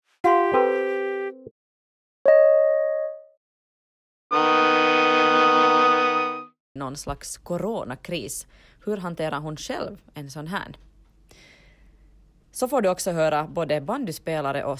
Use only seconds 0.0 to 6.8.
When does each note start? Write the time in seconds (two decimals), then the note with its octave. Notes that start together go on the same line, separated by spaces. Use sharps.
0.24 F4 G4 F#5 C6
0.53 C4 F4 A4 B4
2.26 C#5 D#5
4.33 D#3 B3 D#6